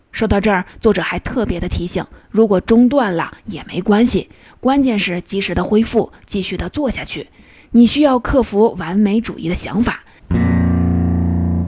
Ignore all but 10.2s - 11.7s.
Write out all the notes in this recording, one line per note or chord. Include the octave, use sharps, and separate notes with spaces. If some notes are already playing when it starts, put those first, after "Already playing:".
F2 A#2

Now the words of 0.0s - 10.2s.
说到这儿，作者还特别的提醒：如果中断了也没关系，关键是及时的恢复，继续的做下去。你需要克服完美主义的想法，